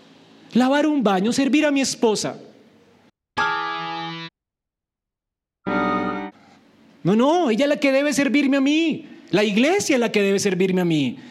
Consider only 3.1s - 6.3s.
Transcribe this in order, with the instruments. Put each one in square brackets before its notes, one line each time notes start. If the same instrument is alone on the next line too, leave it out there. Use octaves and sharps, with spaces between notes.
[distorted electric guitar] E3 [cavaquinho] G#4 G#5 D6 [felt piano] A5 F6
[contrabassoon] B1 [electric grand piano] G3 D4 [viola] D#4 F#5 [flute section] D#6 F6